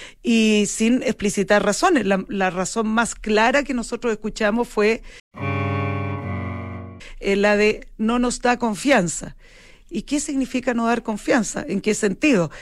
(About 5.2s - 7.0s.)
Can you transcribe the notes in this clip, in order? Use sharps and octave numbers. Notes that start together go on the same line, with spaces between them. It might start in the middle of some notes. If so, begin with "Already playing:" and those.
G2 C#3
F#2 A#2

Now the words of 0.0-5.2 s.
Y sin explicitar razones. La, razón más clara que nosotros escuchamos fue